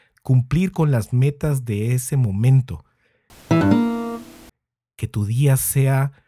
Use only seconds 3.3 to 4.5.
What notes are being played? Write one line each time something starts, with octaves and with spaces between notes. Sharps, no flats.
E3
G2
A#3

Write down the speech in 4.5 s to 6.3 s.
Que tu día sea